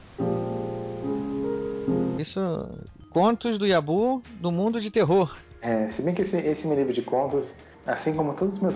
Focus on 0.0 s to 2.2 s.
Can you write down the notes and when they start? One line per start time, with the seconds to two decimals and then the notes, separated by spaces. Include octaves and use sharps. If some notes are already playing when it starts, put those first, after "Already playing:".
0.18 A#2 F3 G#3 G4
1.03 C#3 G#3 G#4
1.44 A#4
1.87 C3 F3 G#3